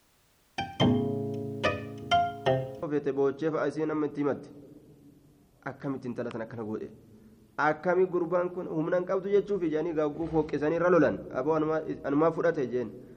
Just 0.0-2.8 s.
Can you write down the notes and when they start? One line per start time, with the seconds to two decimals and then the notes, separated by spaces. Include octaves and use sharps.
0.58 G5
0.80 B1 A2 C#3 C6
1.64 B4 D5 D#5
2.12 F5 C6
2.47 C3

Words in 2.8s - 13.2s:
ofeete boochee fa'a isiin amma itti himatte akkamitti intala tan akkana godhe akkami gurbaan kun humna hin qabdu jechuuf jedhanii gagguu fooqqisanii irra lolan aboo anumaa fudhate jeen